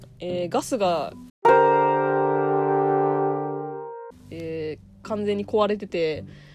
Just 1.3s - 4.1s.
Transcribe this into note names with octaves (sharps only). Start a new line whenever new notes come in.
D3 G4 A#4 C5